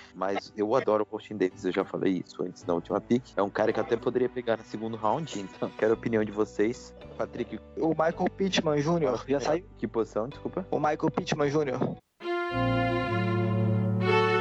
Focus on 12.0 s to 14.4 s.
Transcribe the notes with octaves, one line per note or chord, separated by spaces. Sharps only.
F4
A#1 C4
A2 F#3
F#4 A4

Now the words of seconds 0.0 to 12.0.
Mas eu adoro o Austin Davis, eu já falei isso antes na última pick. É um cara que até poderia pegar no segundo round, então quero a opinião de vocês. Patrick, O Michael Pittman Jr. já saiu? que posição? Desculpa. O Michael Pittman Jr.